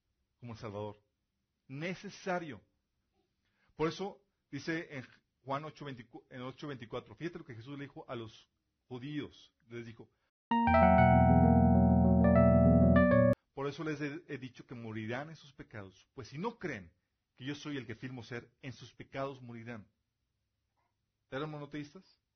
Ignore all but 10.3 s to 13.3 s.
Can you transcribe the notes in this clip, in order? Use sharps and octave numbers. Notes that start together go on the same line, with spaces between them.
A#3 A#5
E2 G5
E5
F#3 F#5
B2 F#5
E2
E2
A#3
F#3
F#3
F#3
F#3
A#3 D5
B2 E5
E2
E2
F#3
B3 D5
A#2 C#5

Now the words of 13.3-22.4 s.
por eso les he, dicho que morirán en sus pecados, pues si no creen que yo soy el que firmo ser, en sus pecados morirán. ¿Eran monoteístas?